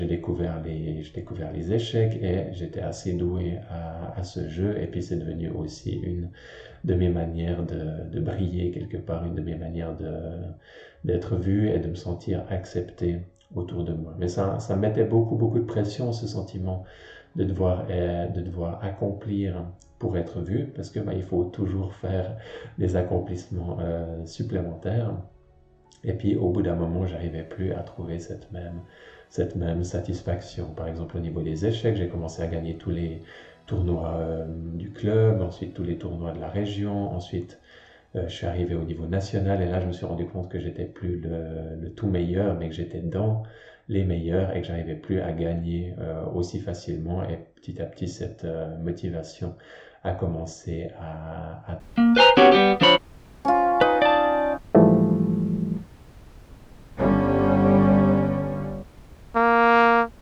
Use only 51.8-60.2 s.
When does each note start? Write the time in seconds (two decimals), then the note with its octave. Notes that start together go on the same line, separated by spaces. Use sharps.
51.98 A#3
52.16 B4 C5 G#5 A#5
52.37 B3 C4 D4 F#4 G4 C#5
52.52 G3 B3 G4
52.81 F3 D4 C5 C#5 B5
53.45 C#4 F4
53.81 D#4 B4
54.02 D5 A5
54.75 G#2 E3 F3 G3 A3
56.98 G1 D3 G3 C#4
59.36 A#3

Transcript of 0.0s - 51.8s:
découvert les, découvert les échecs et j'étais assez doué à, ce jeu. Et puis c'est devenu aussi une de mes manières de, briller quelque part, une de mes manières d'être vu et de me sentir accepté autour de moi. Mais ça, ça mettait beaucoup, beaucoup de pression, ce sentiment de devoir, euh, de devoir accomplir pour être vu, parce que bah, il faut toujours faire des accomplissements euh, supplémentaires. Et puis au bout d'un moment, j'arrivais plus à trouver cette même, satisfaction. Par exemple, au niveau des échecs, j'ai commencé à gagner tous les tournois euh, du club, ensuite tous les tournois de la région, ensuite euh, je suis arrivé au niveau national et là je me suis rendu compte que j'étais plus le, tout meilleur, mais que j'étais dans les meilleurs et que j'arrivais plus à gagner euh, aussi facilement et petit à petit cette motivation a commencé à,